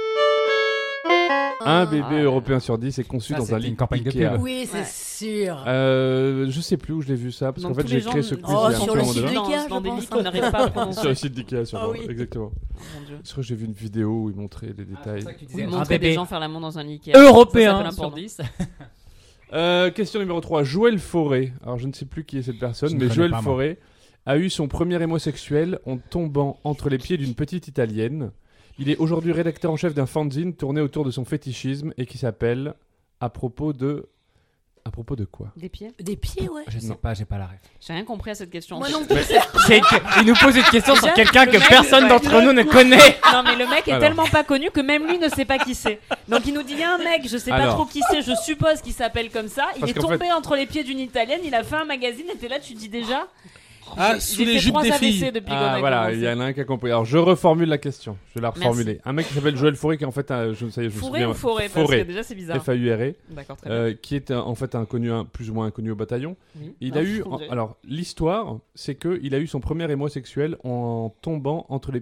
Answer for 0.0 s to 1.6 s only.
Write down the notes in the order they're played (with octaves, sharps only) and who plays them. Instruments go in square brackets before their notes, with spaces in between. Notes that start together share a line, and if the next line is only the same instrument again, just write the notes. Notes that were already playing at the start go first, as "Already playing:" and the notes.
Already playing: [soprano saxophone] A4
[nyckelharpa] D5
C#5
[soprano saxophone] E4
[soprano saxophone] F4 [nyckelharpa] C5
[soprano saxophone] C#4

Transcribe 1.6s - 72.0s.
Ah. un bébé Ah. européen sur 10 est conçu Ça, dans un lit une campagne de Ikea. pub. Oui, c'est Ouais. sûr. Euh, je sais plus où je l'ai vu ça, parce qu'en fait j'ai créé ce quiz Oh, il y a un sur le site de dans, Ikea, dans je des pense, lits qu'on n'arrive pas à prononcer. Sur le site d'Ikea. Ah oui. Exactement. Je crois que j'ai vu une vidéo où il montrait les détails. Oui, un montrer des gens faire l'amour dans un lit Ikea. européen Ça sur porno. 10. Euh, question numéro 3. Joël Forêt. Alors je ne sais plus qui est cette personne, mais Joël. Forêt a eu son premier émoi sexuel en tombant entre les pieds d'une petite italienne. Il est aujourd'hui rédacteur en chef d'un fanzine tourné autour de son fétichisme et qui s'appelle À propos de. À propos de quoi? Des pieds? Des pieds, ouais. Je sais Non. pas, j'ai pas la ref. J'ai rien compris à cette question. Moi non plus. C'est il nous pose une question sur quelqu'un que mec- personne ouais. d'entre nous ne connaît. Non mais le mec est Alors. tellement pas connu que même lui ne sait pas qui c'est. Donc il nous dit il y a un mec, je sais pas Alors. trop qui c'est, je suppose qu'il s'appelle comme ça. Il Parce est qu'en tombé entre les pieds d'une italienne, il a fait un magazine et t'es là tu dis déjà. Ah, sous les jupes trois des filles. Ah a voilà, il y en a un qui a compris. Alors je reformule la question. Je vais la Merci. reformuler. Un mec qui s'appelle Joël Forêt qui est en fait un. Je, ça y est, je me Fourré souviens. ou forêt Parce Forêt. que déjà c'est bizarre. F-A-U-R-E. D'accord, très bien. euh, qui est un- en fait un connu, un- plus ou moins inconnu au bataillon. Oui. Il Non, a eu, Fourré. alors l'histoire, c'est que il a eu son premier émoi sexuel en tombant entre les